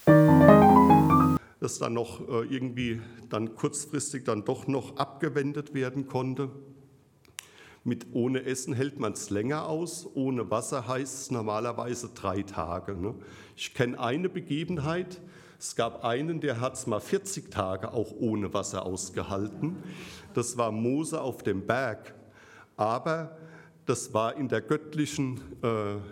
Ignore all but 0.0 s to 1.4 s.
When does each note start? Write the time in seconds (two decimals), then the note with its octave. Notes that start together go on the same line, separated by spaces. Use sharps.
0.07 D#3 D5
0.28 F2
0.41 D5
0.48 G#3 D#5
0.62 G5
0.69 F2
0.76 B5
0.89 D#3 G#5
1.10 F2 D6
1.20 D#6